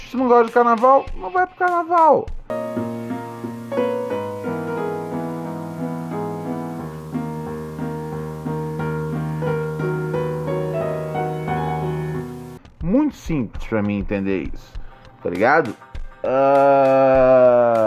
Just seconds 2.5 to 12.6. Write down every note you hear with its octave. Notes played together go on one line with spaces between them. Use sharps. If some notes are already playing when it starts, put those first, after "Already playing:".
Already playing: A#2 A#3 C#5 D#5
A#2
A#3
A#2
C#5
A#3 B4
G#2 B4
E3 B3 A#4
A#4
G#2 G#4
E3 B3
G#2
E3 B3
G#2 G#4
E3 B3
D#2
D#3 A#3
D#2
D#3 A#3
D#2
D#3 A#3
D#2 A#4
D#3 A#3
B4
D#2 A#4
D#3 F#3 A#4
D#2 B4
D#3 F#3 C#5
E5
D#2 D#5
D#3 F#3 F#5
D#2 F#5
G#5
F#5
D#3 F#3
B2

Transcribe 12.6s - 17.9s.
Muito simples pra mim entender isso. Tá ligado? Uh...